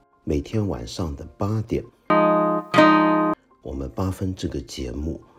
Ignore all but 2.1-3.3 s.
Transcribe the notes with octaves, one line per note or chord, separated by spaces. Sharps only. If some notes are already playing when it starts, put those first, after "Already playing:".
Already playing: F3 G#3 D#4
F3 G#3 D#4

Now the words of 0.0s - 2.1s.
每天晚上的八点，